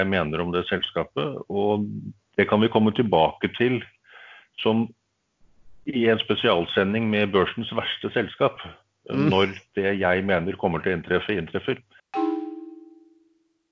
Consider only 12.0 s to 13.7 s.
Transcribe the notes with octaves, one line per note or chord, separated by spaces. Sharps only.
D#4 E4 G#4 G5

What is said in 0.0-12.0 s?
jeg mener om det selskapet. Og det kan vi komme tilbake til som i en spesialsending med børsens verste selskap. Mm. Når det jeg mener kommer til å inntreffe, inntreffer.